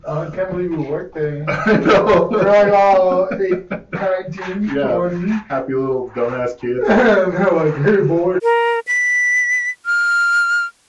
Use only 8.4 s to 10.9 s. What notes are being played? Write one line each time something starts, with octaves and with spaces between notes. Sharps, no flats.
A#4
B6
F6